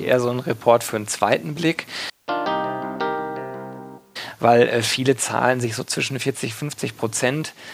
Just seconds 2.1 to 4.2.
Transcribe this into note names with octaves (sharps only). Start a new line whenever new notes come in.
D#3 D4 F4
C2 D#4 G4
C3
C2
D#3 G4 A#4
C2
C3
C2
D#3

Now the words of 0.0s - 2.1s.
eher so ein Report für einen zweiten Blick,